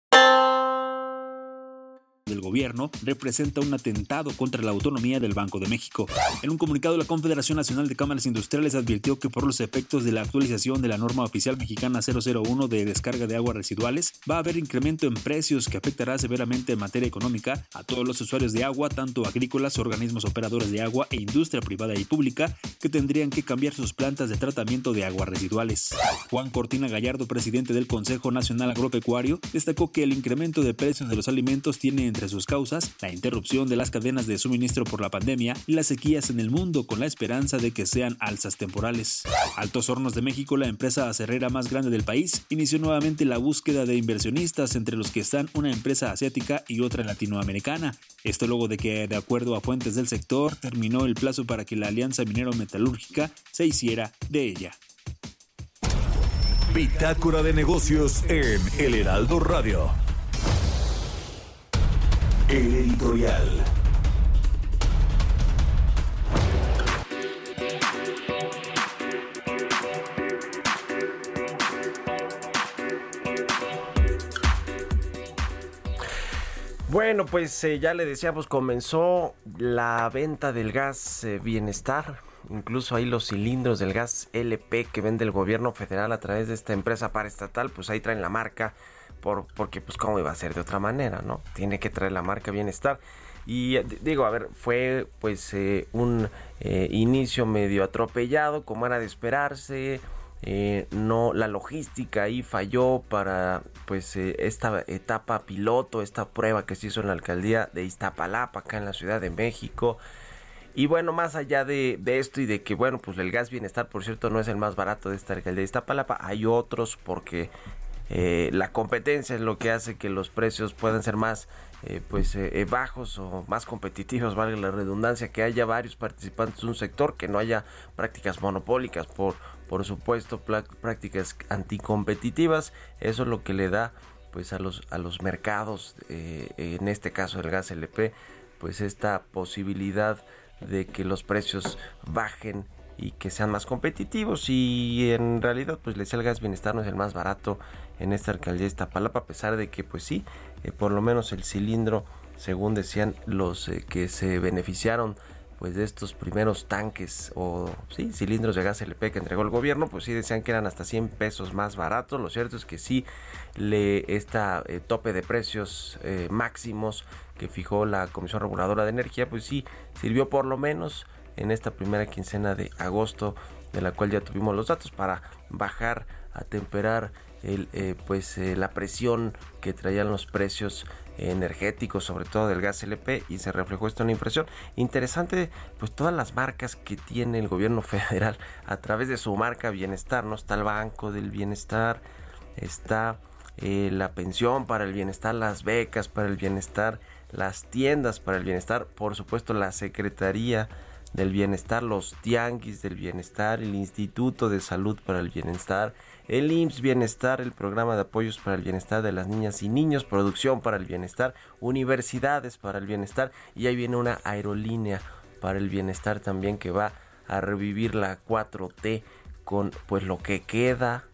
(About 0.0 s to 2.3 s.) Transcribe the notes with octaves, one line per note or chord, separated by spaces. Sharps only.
C4 A5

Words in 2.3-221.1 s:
del gobierno representa un atentado contra la autonomía del Banco de México. En un comunicado, la Confederación Nacional de Cámaras Industriales advirtió que por los efectos de la actualización de la norma oficial mexicana 001 de descarga de aguas residuales, va a haber incremento en precios que afectará severamente en materia económica a todos los usuarios de agua, tanto agrícolas, organismos operadores de agua e industria privada y pública, que tendrían que cambiar sus plantas de tratamiento de aguas residuales. Juan Cortina Gallardo, presidente del Consejo Nacional Agropecuario, destacó que el incremento de precios de los alimentos tiene entre sus causas la interrupción de las cadenas de suministro por la pandemia y las sequías en el mundo con la esperanza de que sean alzas temporales. Altos Hornos de México, la empresa acerrera más grande del país, inició nuevamente la búsqueda de inversionistas entre los que están una empresa asiática y otra latinoamericana. Esto luego de que, de acuerdo a fuentes del sector, terminó el plazo para que la Alianza Minero Metalúrgica se hiciera de ella. Bitácora de negocios en El Heraldo Radio. El editorial. Bueno, pues eh, ya le decíamos, comenzó la venta del gas eh, bienestar. Incluso ahí los cilindros del gas LP que vende el gobierno federal a través de esta empresa paraestatal, pues ahí traen la marca, por, porque pues cómo iba a ser de otra manera, ¿no? Tiene que traer la marca bienestar. Y eh, digo, a ver, fue pues un inicio medio atropellado, como era de esperarse. Eh, no la logística ahí falló para pues eh, esta etapa piloto esta prueba que se hizo en la alcaldía de Iztapalapa acá en la Ciudad de México. Y bueno más allá de, esto y de que bueno pues el gas bienestar por cierto no es el más barato de esta alcaldía de Iztapalapa hay otros porque eh, la competencia es lo que hace que los precios puedan ser más pues bajos o más competitivos, valga la redundancia, que haya varios participantes de un sector, que no haya prácticas monopólicas por por supuesto prácticas anticompetitivas eso es lo que le da pues a los a los mercados eh, en este caso el gas LP pues esta posibilidad de que los precios bajen y que sean más competitivos. Y en realidad pues el gas bienestar no es el más barato en esta alcaldía de Iztapalapa a pesar de que pues sí eh, por lo menos el cilindro según decían los eh, que se beneficiaron pues de estos primeros tanques o sí, cilindros de gas LP que entregó el gobierno, pues sí decían que eran hasta 100 pesos más baratos. Lo cierto es que sí, le esta eh, tope de precios eh, máximos que fijó la Comisión Reguladora de Energía, pues sí sirvió por lo menos en esta primera quincena de agosto, de la cual ya tuvimos los datos para bajar a temperar eh, pues la presión que traían los precios energéticos, sobre todo del gas LP, y se reflejó esto en la impresión. Interesante, pues todas las marcas que tiene el gobierno federal a través de su marca Bienestar, ¿no? Está el Banco del Bienestar, está eh, la pensión para el bienestar, las becas para el bienestar, las tiendas para el bienestar, por supuesto la Secretaría del Bienestar, los tianguis del bienestar, el Instituto de Salud para el Bienestar, el IMSS Bienestar, el Programa de Apoyos para el Bienestar de las Niñas y Niños, Producción para el Bienestar, Universidades para el Bienestar y ahí viene una aerolínea para el bienestar también que va a revivir la 4T con pues lo que queda